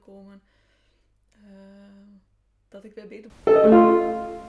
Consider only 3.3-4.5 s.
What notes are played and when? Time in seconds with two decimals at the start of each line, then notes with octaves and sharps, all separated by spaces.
3.47 A4
3.55 D#5
3.64 A3
3.72 F4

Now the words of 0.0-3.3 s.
komen ehm, dat ik weer beter